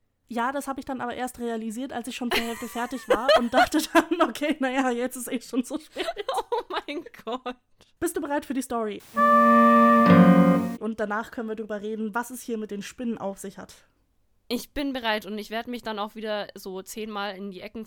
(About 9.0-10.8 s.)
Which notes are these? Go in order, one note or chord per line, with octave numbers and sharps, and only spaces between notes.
A#3 D5
F#2 F3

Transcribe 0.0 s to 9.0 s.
Ja, das habe ich dann aber erst realisiert, als ich schon zur Hälfte fertig war und dachte dann, okay, naja, jetzt ist eh schon so spät. Oh mein Gott. Bist du bereit für die Story?